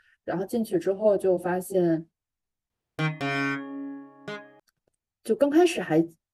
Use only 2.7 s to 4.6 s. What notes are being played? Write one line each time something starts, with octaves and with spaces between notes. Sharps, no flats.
D#3
C#3
G#3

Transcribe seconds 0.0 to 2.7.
然后进去之后就发现，